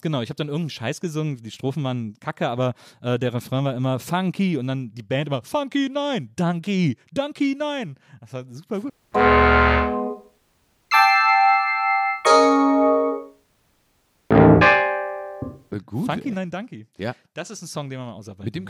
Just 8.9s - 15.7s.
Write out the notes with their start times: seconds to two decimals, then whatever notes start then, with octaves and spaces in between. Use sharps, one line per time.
9.14 D2 A#2 G#3 B3
10.91 G5 A5 D6 E6 C7
12.25 C#4 G#4 A#4 D#5 C#6
14.31 A1 D#2
14.61 G4 C5 D5 G#5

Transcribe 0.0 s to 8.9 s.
Genau, ich habe dann irgendeinen Scheiß gesungen, die Strophen waren kacke, aber äh, der Refrain war immer funky und dann die Band immer funky nein, donkey, donkey nein. Das war super gut.